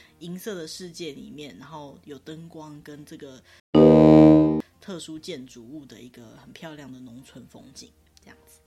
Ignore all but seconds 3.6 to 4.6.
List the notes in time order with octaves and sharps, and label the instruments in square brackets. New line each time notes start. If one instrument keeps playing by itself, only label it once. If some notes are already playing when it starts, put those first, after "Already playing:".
[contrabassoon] D#2 [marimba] D#4 G4 B4